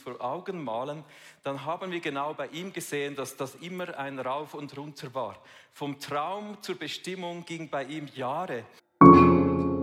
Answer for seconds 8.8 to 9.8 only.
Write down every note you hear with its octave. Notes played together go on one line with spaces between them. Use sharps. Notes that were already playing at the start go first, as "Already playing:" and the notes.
F2 C#3 F3 A3 C#4 C#6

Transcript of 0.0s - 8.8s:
vor Augen malen, dann haben wir genau bei ihm gesehen, dass das immer ein Rauf und Runter war. Vom Traum zur Bestimmung ging bei ihm Jahre